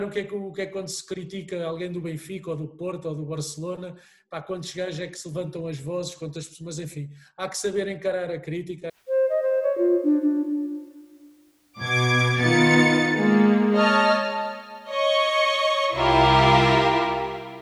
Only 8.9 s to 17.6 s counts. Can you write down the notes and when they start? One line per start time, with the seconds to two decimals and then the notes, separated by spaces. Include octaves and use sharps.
9.08 C5
9.29 D#5
9.43 C5
9.63 C#5
9.78 F4
10.04 D4
10.21 D4
11.80 B2 D6 G#6
12.40 D#3 B3 D#4 F4 A6 C#7
13.18 G#3 A#3
13.73 C#5 D#5 A5 F6
14.89 C#5 D#5 C#6
15.94 C2 E4 F4 G4 A#4